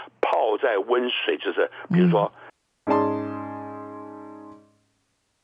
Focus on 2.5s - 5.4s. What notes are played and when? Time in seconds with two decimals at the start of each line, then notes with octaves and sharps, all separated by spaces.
2.87 G#2 C#4 G#4 D5 A5 C6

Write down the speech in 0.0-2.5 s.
泡在温水，就是比如说